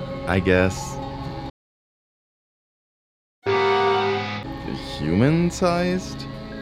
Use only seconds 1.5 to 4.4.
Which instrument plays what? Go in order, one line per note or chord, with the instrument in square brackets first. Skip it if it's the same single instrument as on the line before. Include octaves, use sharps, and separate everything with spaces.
[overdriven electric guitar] G#2 B3 [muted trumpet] A#3 [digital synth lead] G4 [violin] F#5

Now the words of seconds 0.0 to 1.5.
I guess.